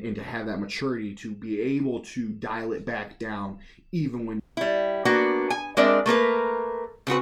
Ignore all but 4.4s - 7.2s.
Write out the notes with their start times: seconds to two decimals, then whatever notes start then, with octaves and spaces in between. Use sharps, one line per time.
4.57 G3 E4
5.05 A#3 B3 D4 F#4
5.50 G#5
5.77 G#3 C4 D4 A#4 D5 E5
6.06 A3 A#3 A#4 B4
7.07 C#3 C4 F#4 B4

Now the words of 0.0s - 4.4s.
and to have that maturity to be able to dial it back down even when